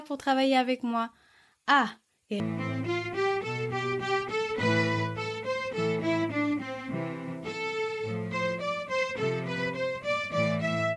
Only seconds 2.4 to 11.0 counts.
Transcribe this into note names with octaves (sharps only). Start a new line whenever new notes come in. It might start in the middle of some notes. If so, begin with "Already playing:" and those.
Already playing: A2 E3
C4
F4
G4
B2 A4
G4
G4
A4
A2 E3 B4
A4
C5
A2 E3 A4
E4
D4
C4
C3 E3
A4
A2 F3
C5
D5
C5
C3 F3 A4
B4
C5
D5
A2 E3 D5
E5